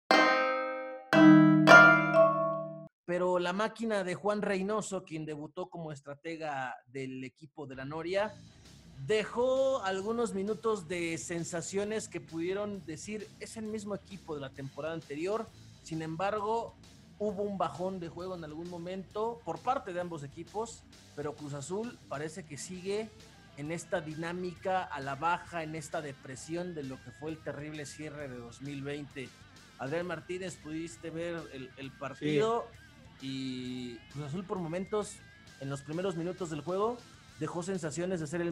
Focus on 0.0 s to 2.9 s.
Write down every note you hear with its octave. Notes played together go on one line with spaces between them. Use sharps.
C4 D#4
D#3 G3 D#4 E4
E4 D5 F5
E5 C#6